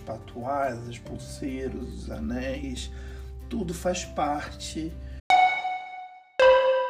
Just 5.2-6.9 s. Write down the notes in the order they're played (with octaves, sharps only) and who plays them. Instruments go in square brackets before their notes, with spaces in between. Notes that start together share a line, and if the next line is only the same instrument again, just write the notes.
[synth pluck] F#5
C5 B5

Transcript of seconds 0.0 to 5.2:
patuás, as pulseiras, os anéis, tudo faz parte